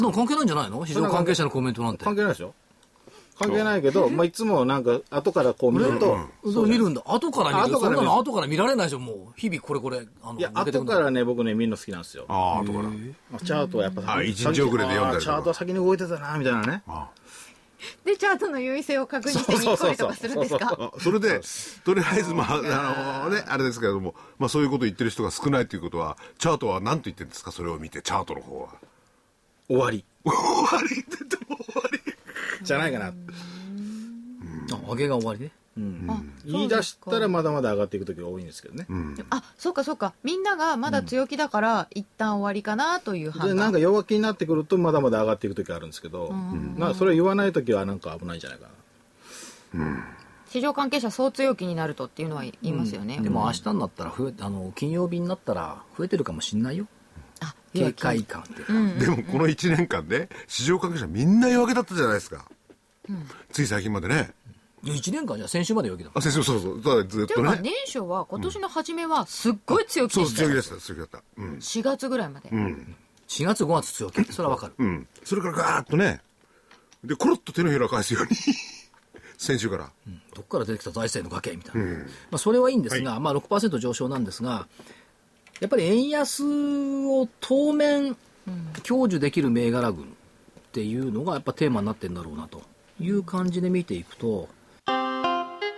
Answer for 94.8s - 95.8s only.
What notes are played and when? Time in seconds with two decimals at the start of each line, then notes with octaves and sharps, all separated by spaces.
94.88 C4 G4
95.24 F4
95.61 G#4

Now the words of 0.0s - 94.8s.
そんなの関係ないんじゃないの？市場関係者のコメントなんて。関係ないですよ。関係ないけど、まあ、いつもなんか、後からこう見ると、そう見るんだ。後から見る。後から見るそんなの後から見られないでしょ、もう。日々これこれ。あのいや、後からね、僕ね、見るの好きなんですよ。ああ、後から。まあチャートはやっぱあ一日遅れで読んだりとかあーチャートは先に動いてたな、みたいなね。でチャートの優位性を確認してに行ったりとかするんですか？あそれで、とりあえず、まあ、あのね、あれですけれども、まあそういうこと言ってる人が少ないということは、チャートは何と言ってるんですか？それを見て、チャートの方は。終わり。終わりって。じゃないかな。あ、上げが終わりね。あ言い出したらまだまだ上がっていく時が多いんですけどね。あそうかそうか。みんながまだ強気だから、一旦終わりかなという判で、断なんか弱気になってくると、まだまだ上がっていく時あるんですけど、まあ、それを言わない時はなんか危ないんじゃないかな。市場関係者そう強気になるとっていうのは言いますよね、でも明日になったら増え、あの、金曜日になったら増えてるかもしんないよ。あ警戒感って。でもこの1年間で、市場関係者みんな弱気だったじゃないですか。つい最近までね。いや、1年間じゃ先週まで弱気だもん。あ、先生、そうそう。だからずっとね。年初は今年の初めはすっごい強気そう、でしたよ、強気でした、強気だった。うん。4月ぐらいまで、4月5月強気。それはわかる。うん。それからガーッとね。で、コロッと手のひらを返すように。先週から。どっから出てきた財政の崖みたいな。まあ、それはいいんですが、まあ6%上昇なんですが、やっぱり円安を当面、享受できる銘柄群っていうのがやっぱテーマになってんだろうなという感じで見ていくと、